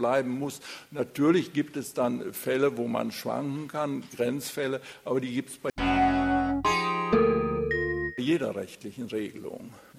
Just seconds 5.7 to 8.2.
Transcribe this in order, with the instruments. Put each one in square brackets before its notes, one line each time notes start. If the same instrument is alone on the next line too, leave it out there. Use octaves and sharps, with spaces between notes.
[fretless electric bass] F1 [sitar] F#2 B2 F#3 [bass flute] C#4
[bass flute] F3 [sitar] D#4 G4 G#4 [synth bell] C6
[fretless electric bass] D2 A3 A#3 [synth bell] A4 A#4
[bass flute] F4 [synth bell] A#6